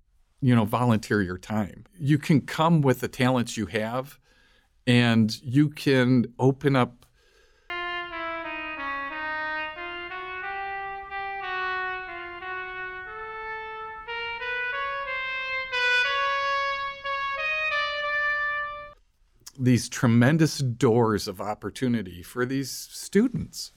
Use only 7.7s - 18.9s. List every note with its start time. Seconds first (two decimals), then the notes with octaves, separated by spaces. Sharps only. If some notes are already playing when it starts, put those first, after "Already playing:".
Already playing: F4
8.11 E4
8.44 D#4
8.77 C#4
9.10 D#4
9.77 F4
10.10 F#4
10.42 G4
11.09 G4
11.42 F#4
12.08 F4
12.41 F#4
13.08 A4
14.07 A#4
14.40 B4
14.72 C#5
15.06 C5
15.72 B4
16.05 C#5
17.05 C#5
17.38 D#5
17.71 D5
18.04 D5